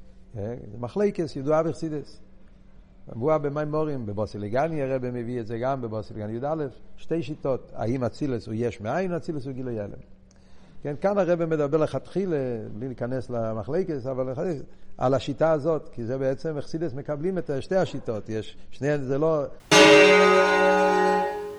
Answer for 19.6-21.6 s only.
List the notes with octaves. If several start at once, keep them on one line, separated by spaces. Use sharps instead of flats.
F#3 G#3 D#4